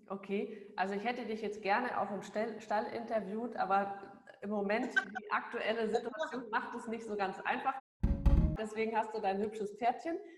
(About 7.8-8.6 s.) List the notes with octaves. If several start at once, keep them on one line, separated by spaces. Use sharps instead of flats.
C#3
C#3
D#3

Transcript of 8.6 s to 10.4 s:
Deswegen hast du dein hübsches Pferdchen.